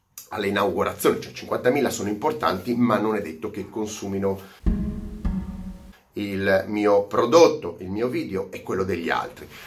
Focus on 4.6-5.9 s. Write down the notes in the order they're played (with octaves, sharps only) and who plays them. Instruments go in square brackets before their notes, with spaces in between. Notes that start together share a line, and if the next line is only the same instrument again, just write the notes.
[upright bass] G#3
F#3